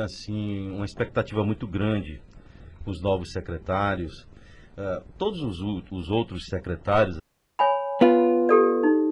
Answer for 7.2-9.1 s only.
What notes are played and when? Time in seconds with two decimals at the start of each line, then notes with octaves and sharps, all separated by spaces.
7.59 C#5 G#5 B5
8.01 B3 F4
8.49 G4 A4 D5
8.83 D#4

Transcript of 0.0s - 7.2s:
assim uma expectativa muito grande com os novos secretários. Uh, todos os, os, outros secretários,